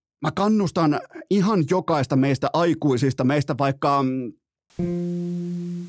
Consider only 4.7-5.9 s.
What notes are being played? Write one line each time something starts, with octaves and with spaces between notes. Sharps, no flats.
F3